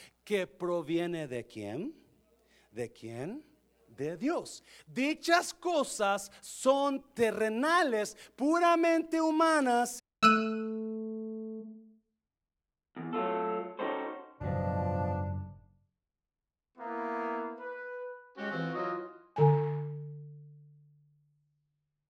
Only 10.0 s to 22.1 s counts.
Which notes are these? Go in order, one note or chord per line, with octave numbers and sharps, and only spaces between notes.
A3 E6 F#6 D#7
E2
F#3 A3 F4 A4
C#4 D#4 F#4 G4 A4 C5
F#1 G#2 B2 F3 D4
A#3 B3 E4
B4
G#3 C#4 F#4 G4
E3 C4 F4
E3 F#3 F4 D#5
D3 G#5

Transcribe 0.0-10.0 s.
que proviene de quién? ¿De quién? De Dios. Dichas cosas son terrenales, puramente humanas